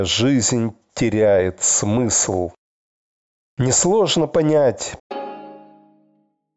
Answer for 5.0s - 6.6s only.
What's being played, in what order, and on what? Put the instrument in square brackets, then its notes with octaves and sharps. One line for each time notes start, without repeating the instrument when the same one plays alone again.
[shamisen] D#3 G#3 C#4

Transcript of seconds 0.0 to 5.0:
жизнь теряет смысл. Несложно понять,